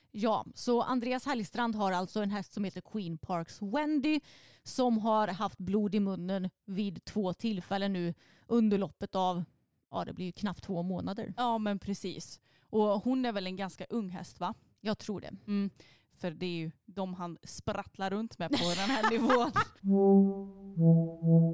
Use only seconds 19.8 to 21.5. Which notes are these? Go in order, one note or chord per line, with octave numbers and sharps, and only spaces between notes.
G3
E3
E3